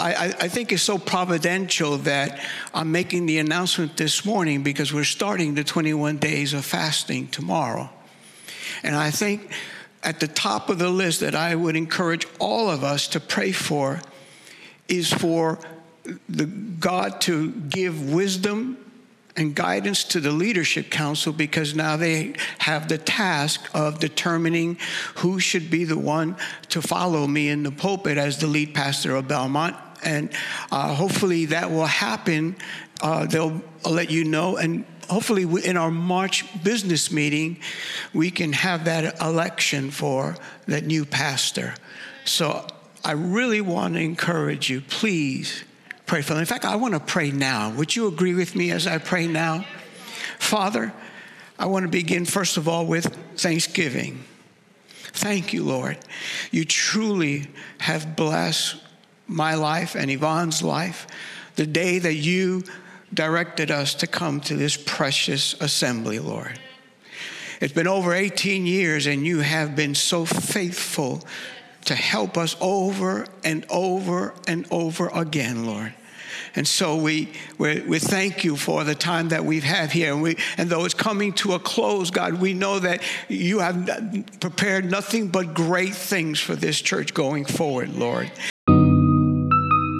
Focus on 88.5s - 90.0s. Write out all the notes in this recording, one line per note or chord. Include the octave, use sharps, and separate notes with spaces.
F#2 D3 F#3 B3 D#4 D#6
E6
D#6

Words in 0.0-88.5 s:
I, I, I, think it's so providential that I'm making the announcement this morning because we're starting the 21 days of fasting tomorrow. And I think at the top of the list that I would encourage all of us to pray for is for the God to give wisdom and guidance to the leadership council because now they have the task of determining who should be the one to follow me in the pulpit as the lead pastor of Belmont. And uh, hopefully that will happen. Uh, they'll let you know. And hopefully in our March business meeting, we can have that election for that new pastor. So I really want to encourage you, please pray for them. In fact, I want to pray now. Would you agree with me as I pray now? Father, I want to begin, first of all, with thanksgiving. Thank you, Lord. You truly have blessed my life and Yvonne's life the day that you directed us to come to this precious assembly, Lord. It's been over 18 years, and you have been so faithful to help us over and over and over again, Lord. And so we, we, we, thank you for the time that we've had here. And, we, and though it's coming to a close, God, we know that you have prepared nothing but great things for this church going forward, Lord.